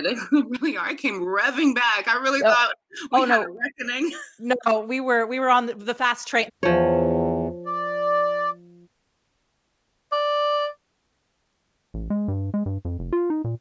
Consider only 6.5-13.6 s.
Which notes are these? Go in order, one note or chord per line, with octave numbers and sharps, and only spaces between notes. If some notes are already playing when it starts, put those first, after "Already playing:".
E2 F3 C#5
D5
D5
A1
G#3
G2
G#3
G2
F2
F1
F4
D#4
A#2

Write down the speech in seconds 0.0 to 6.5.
They really are. I came revving back. I really oh, thought oh no reckoning. No, we were we were on the, the fast train.